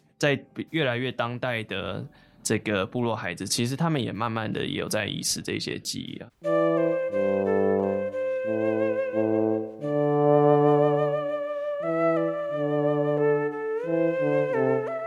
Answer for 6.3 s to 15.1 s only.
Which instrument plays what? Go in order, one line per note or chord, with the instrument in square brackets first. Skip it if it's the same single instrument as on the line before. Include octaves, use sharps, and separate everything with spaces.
[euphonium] E3 [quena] D5
[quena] C5
[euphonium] G2 [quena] C5
[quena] A4
D5
C5
C5
[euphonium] A2
A2
[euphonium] D3 [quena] D5
[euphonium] E3 [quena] E5
[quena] D5
[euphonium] D3
[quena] A4
A4
[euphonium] E3 [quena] C5
[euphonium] D3
[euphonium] C3 [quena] A4
[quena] E5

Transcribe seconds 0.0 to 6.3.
在越来越当代的这个部落孩子，其实他们也慢慢的也有在遗失这些记忆啊。